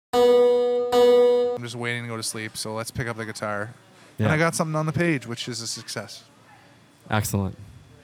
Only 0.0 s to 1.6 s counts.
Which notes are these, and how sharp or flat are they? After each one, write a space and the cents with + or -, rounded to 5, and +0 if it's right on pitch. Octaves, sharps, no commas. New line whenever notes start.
B3 -20
B3 -20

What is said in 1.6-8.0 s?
I'm just waiting to go to sleep. So let's pick up the guitar, yeah. and I got something on the page, which is a success. Excellent.